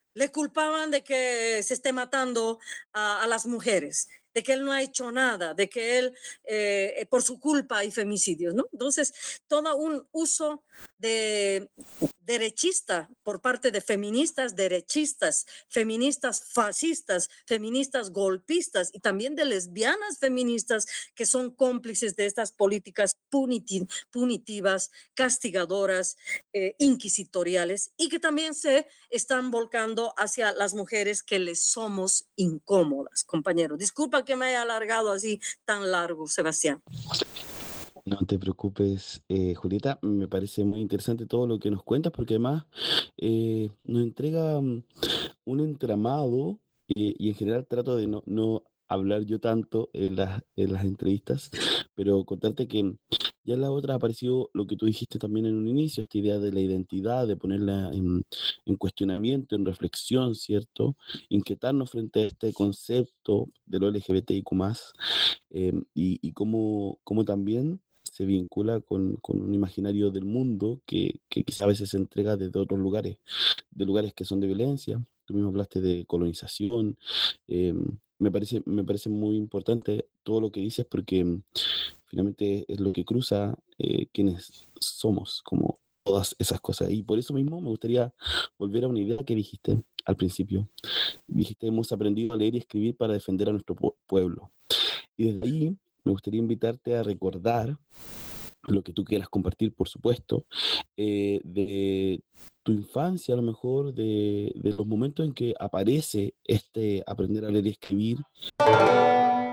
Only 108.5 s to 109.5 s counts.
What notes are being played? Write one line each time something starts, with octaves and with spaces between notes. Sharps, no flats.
D4
A2
D#3
G3
B3